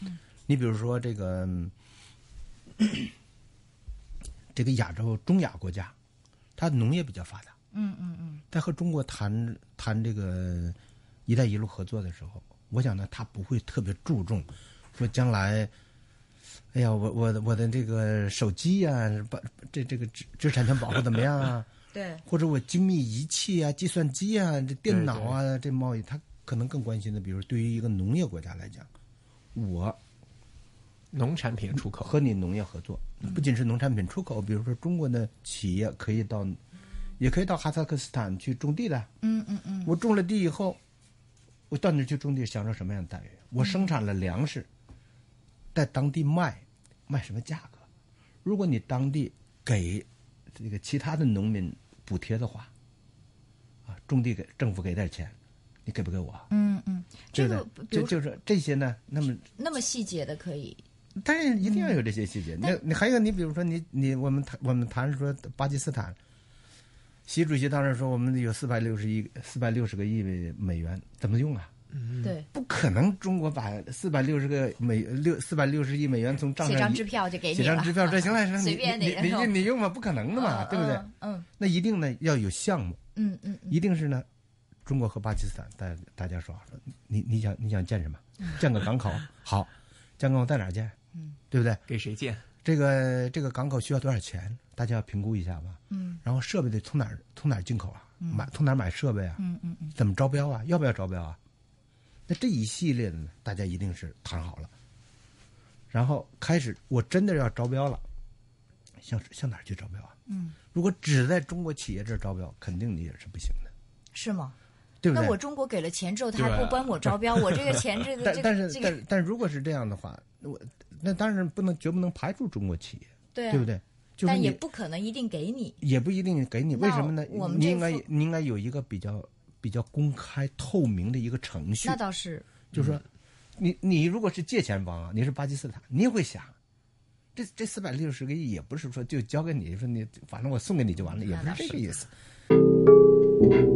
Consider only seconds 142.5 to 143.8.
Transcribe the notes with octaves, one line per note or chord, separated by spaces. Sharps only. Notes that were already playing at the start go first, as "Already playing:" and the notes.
Already playing: C3 E3 G3 C4 A4
G#4
C2 B2 G3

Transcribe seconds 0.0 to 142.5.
你比如说这个，嗯这个亚洲中亚国家，它农业比较发达，嗯嗯嗯，在和中国谈谈这个“一带一路”合作的时候，我想呢，他不会特别注重说将来，哎呀，我我的我的这个手机呀、把这这个知知识产权保护怎么样啊？对，或者我精密仪器啊、计算机啊、这电脑啊，这贸易，他可能更关心的，比如对于一个农业国家来讲，我农产品出口和你农业合作，不仅是农产品出口，比如说中国的企业可以到，也可以到哈萨克斯坦去种地的。嗯嗯嗯，我种了地以后，我到那儿去种地，享受什么样的待遇？我生产了粮食，在当地卖，卖什么价格？如果你当地给这个其他的农民补贴的话，啊，种地给政府给点钱，你给不给我？嗯嗯，这个就就是这些呢，那么那么细节的可以，当然一定要有这些细节。那你还有你比如说你你我们谈我们谈说巴基斯坦，习主席当时说我们有四百六十亿四百六十个亿美元，怎么用啊？对，不可能，中国把四百六十个美六四百六十亿美元从账上一写张支票就给你了，写张支票，这行了，行了 随你你你你用你你用吧，不可能的嘛，嗯对不对？嗯那一定呢要有项目，嗯嗯嗯，一定是呢，中国和巴基斯坦大大家说说，你你想你想建什么？建个港口，好，建港口在哪儿建？嗯，对不对？给谁建？这个这个港口需要多少钱？大家要评估一下吧。嗯，然后设备得从哪儿从哪儿进口啊？买从哪儿买设备啊？嗯嗯嗯，怎么招标啊？要不要招标啊？那这一系列的呢，大家一定是谈好了，然后开始我真的要招标了，向向哪儿去招标啊？嗯，如果只在中国企业这儿招标，肯定你也是不行的，是吗？对不对？那我中国给了钱之后，他还不帮我招标， 我这个钱 这个但这但是但个这个但如果是这样的话，我那当然不能绝不能排除中国企业，对啊，对不？对？就是但也不可能一定给你。也不一定给你，为什么呢？我们你应该你应该有一个比较比较公开透明的一个程序那，倒是，就是说，你你如果是借钱方啊，你是巴基斯坦，你也会想，这这四百六十个亿也不是说就交给你，说你反正我送给你就完了，也不是这个意思。